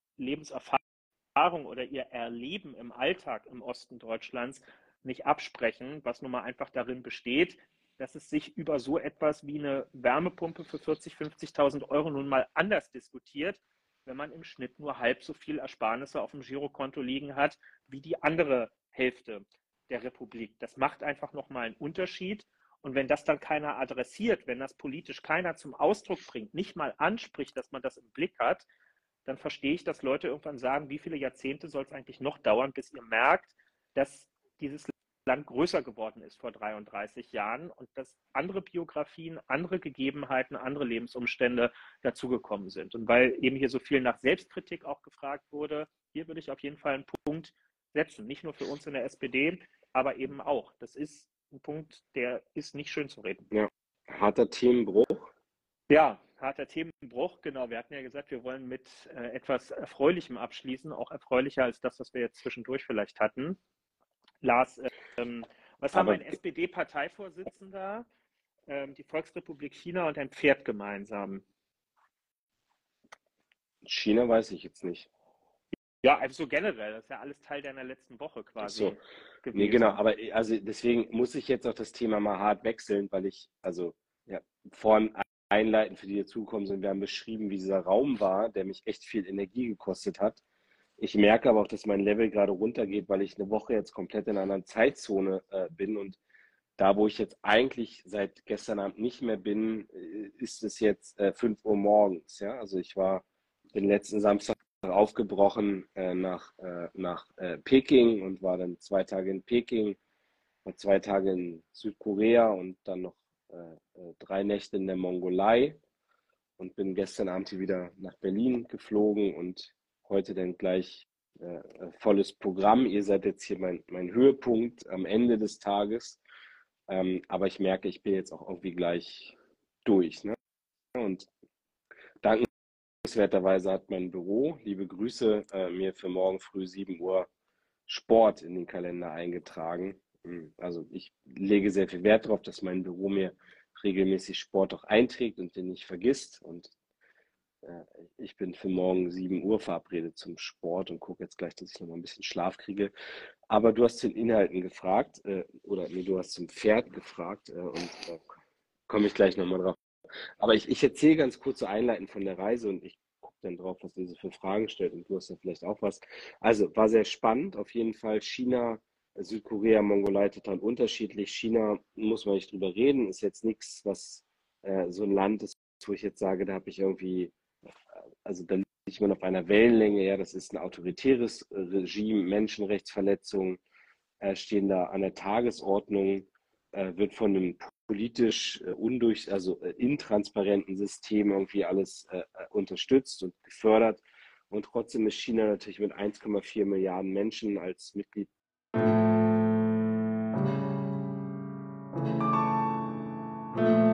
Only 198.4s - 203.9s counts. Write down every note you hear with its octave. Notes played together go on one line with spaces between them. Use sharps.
A2 F3 A3
C#3 G3
C#3 E3 A3
D6
A5 C#6
A#2 F3 A3